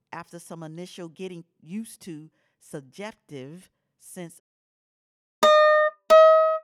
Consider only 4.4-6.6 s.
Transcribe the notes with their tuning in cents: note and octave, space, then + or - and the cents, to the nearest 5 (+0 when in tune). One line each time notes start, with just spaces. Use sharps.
D#5 -35
D#5 +40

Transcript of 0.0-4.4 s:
after some initial getting used to subjective sense